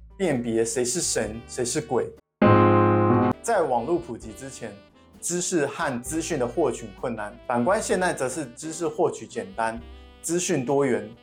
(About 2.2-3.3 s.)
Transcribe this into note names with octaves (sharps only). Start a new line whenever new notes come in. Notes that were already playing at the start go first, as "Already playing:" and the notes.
G#2 F3 G#3 C4
B2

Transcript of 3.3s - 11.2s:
在网络普及之前，知识和资讯的获取困难；反观现在，则是知识获取简单，资讯多元。